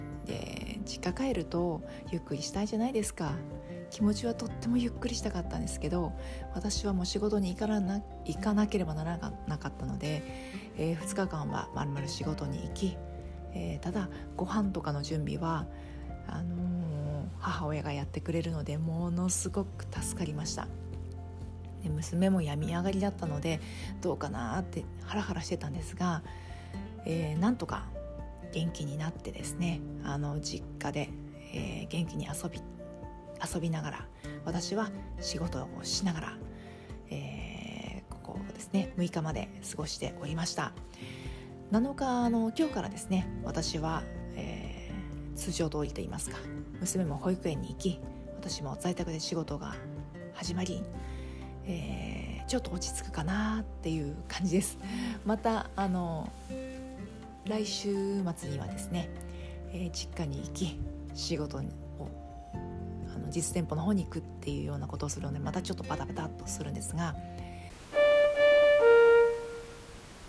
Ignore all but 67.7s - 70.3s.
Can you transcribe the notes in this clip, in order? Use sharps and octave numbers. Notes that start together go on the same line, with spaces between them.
D5
D5
A#4